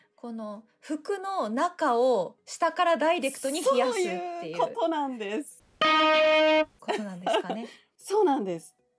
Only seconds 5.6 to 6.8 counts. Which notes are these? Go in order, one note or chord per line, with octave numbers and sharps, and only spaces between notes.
D#4 D#5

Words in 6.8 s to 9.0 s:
ことなんですかね。そうなんです。